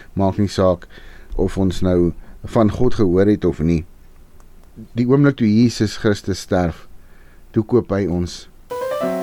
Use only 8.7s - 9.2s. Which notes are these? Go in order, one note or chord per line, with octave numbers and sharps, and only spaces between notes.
B4
C5
D5
F#3 C4 E5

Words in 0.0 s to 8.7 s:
maak nie saak of ons nou van God gehoor het of nie. Die oomblik toe Jesus Christus sterf, toe koop hy ons